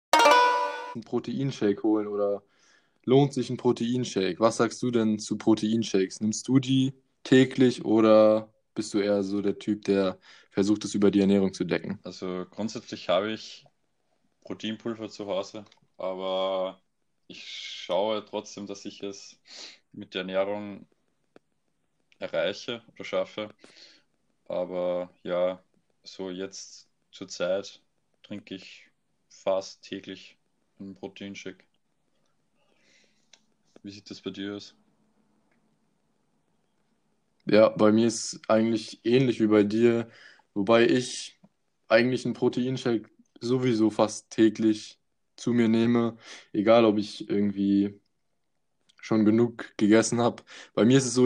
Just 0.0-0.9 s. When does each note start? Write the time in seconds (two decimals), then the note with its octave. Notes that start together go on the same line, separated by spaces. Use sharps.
0.13 D#4
0.19 A#4
0.25 D4
0.31 B4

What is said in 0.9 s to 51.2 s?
einen Proteinshake holen oder lohnt sich ein Proteinshake? Was sagst du denn zu Proteinshakes? Nimmst du die täglich oder bist du eher so der Typ, der versucht, es über die Ernährung zu decken? Also grundsätzlich habe ich Proteinpulver zu Hause, aber ich schaue trotzdem, dass ich es mit der Ernährung erreiche oder schaffe. Aber ja, so jetzt zur Zeit trinke ich fast täglich einen Proteinshake. Wie sieht das bei dir aus? Ja, bei mir ist eigentlich ähnlich wie bei dir, wobei ich eigentlich einen Proteinshake sowieso fast täglich zu mir nehme, egal ob ich irgendwie schon genug gegessen habe. Bei mir ist es so,